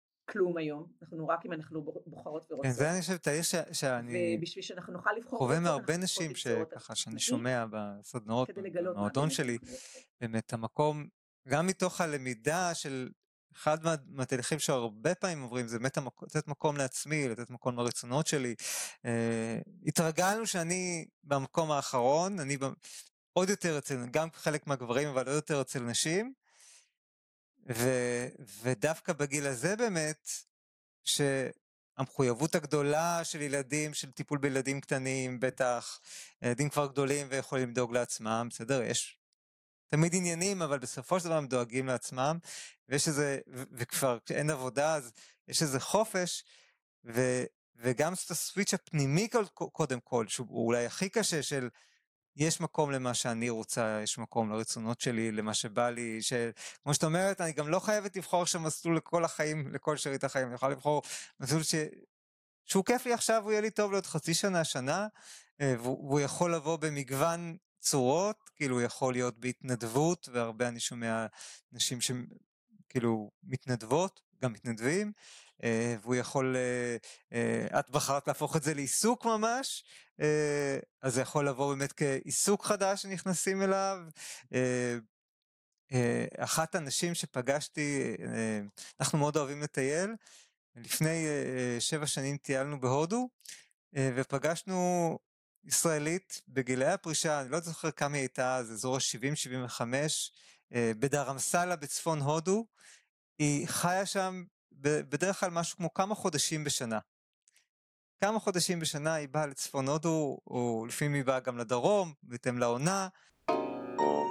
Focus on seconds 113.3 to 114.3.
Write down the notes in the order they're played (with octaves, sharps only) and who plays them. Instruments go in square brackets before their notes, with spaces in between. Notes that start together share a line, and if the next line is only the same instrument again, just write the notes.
[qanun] B2 G3 C#4 [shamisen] D3 D#4 F4
[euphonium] D2 [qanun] G3 F#5 G5 [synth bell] A#5